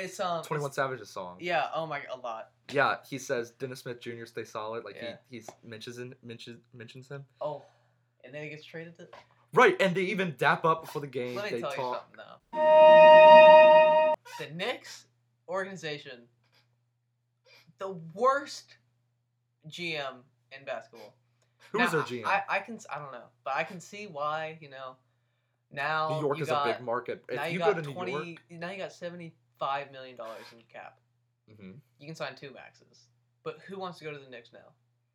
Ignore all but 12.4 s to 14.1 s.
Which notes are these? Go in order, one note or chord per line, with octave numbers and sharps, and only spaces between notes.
D#5 A#5